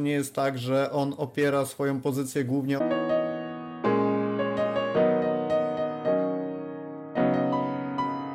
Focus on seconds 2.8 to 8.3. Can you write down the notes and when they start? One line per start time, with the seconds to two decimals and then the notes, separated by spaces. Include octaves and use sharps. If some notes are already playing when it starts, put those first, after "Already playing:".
Already playing: E3 B3 D#4 D#5
2.91 C#5
3.09 D#5
3.84 A#2 G#3 C#4
4.39 C#5
4.57 D#5
4.76 C#5
4.94 D#3 F#3 B3 D#4 D#5
5.22 D#5
5.50 D#5
5.77 D#5
6.05 D#3 F#3 C#4 D#5
7.15 C#3 F#3 B3 D#4 D#5
7.34 D#5
7.52 B5
7.98 B5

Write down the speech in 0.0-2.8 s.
nie jest tak, że on opiera swoją pozycję głównie